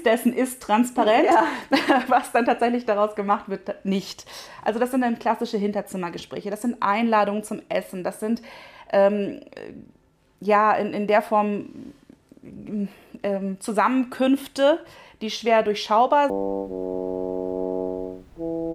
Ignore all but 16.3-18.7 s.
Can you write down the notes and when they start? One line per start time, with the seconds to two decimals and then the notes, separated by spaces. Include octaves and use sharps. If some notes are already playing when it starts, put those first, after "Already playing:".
Already playing: G2
16.69 F#2
18.38 E3